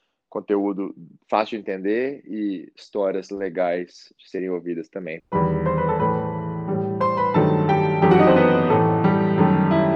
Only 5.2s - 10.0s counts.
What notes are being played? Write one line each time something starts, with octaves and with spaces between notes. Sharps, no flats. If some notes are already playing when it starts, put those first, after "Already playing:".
E2 D#3 G3 B4 B5
C5 C6
B4 B5
A4 A5
A2 E3 A3 B4 B5
A2 G3
C5 C6
B4 B5
G2 D#3 F#3 A3 A4 A5
G4 G5
F#2 E3 A3 G4 G5
F#4 F#5
D#4 D#5
C4 C5
B3 B4
A2 E3 A3 A4
G3 G4
F#2 D#3 A3
E4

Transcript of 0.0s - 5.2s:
conteúdo fácil de entender e histórias legais de serem ouvidas também.